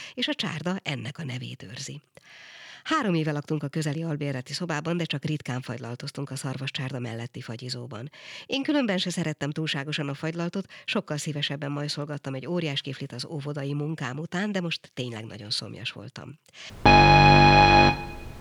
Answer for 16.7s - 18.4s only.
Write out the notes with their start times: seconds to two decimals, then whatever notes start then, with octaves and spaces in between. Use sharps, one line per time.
16.86 G1 G#5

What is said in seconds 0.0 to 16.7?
és a csárda ennek a nevét őrzi. Három éve laktunk a közeli albérleti szobában, de csak ritkán fagylaltoztunk a szarvascsárda melletti fagyizóban. Én különben se szerettem túlságosan a fagylaltot, sokkal szívesebben majszolgattam egy óriás kiflit az óvodai munkám után, de most tényleg nagyon szomjas voltam.